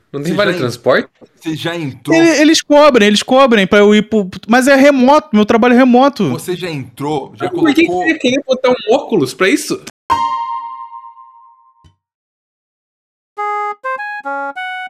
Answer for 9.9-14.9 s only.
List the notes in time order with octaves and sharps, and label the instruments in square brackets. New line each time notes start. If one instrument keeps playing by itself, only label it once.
[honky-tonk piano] A#5 C6
[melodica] G#4
C5
G#5
C#4
F#5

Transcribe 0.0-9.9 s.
Não tem Você vale já- transporte? Você já entrou... Ele- Eles cobrem, eles cobrem pra eu ir pro. Mas é remoto, meu trabalho é remoto. Você já entrou, já Por que que colocou... você queria botar um óculos pra isso?